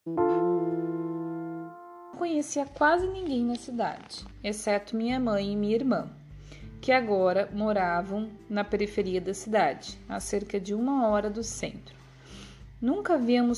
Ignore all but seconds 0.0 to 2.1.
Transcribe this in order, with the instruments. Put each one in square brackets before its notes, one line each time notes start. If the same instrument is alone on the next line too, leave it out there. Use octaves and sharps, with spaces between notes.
[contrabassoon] E3
[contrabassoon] D3 [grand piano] F4 A4
[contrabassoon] E3
F3
E3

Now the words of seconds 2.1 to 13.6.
conhecia quase ninguém na cidade, exceto minha mãe e minha irmã, que agora moravam na periferia da cidade, a cerca de uma hora do centro. Nunca havíamos